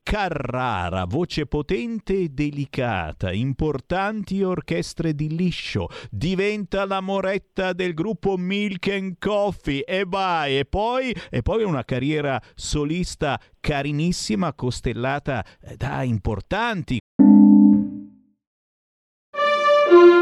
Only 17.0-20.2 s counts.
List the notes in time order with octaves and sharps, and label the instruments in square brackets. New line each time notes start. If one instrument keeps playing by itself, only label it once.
[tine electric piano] G#3 C4 D4
[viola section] D5
F4